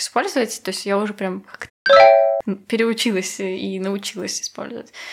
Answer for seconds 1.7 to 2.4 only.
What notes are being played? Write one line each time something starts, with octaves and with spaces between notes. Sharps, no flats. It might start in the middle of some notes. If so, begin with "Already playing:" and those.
C#5 E5 G5 E6 G6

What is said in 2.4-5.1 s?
переучилась и научилась использовать.